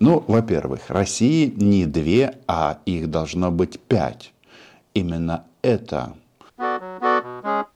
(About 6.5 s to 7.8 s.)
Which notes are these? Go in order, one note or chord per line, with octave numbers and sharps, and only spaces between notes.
B3 F#4 A4 D5
F#3
B3 F#4 A4 D5
B2
G#3 C#4 G#4